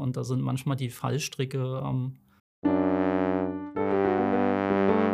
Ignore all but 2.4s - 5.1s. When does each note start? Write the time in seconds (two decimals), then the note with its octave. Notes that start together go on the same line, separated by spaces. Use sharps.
2.64 F#2 D4
3.76 G2 A4
3.91 G4
4.04 F#4
4.18 B3
4.33 B3
4.70 G3
4.88 A3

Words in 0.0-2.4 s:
Und da sind manchmal die Fallstricke ähm,